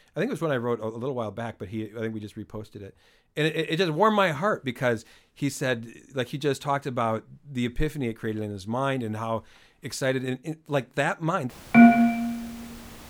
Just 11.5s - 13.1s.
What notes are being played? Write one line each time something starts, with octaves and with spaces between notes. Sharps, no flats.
A#3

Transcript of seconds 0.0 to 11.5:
I think it was one I wrote a, little while back, but he I think we just reposted it, and it, it just warmed my heart because he said like he just talked about the epiphany it created in his mind and how excited and, like that mind.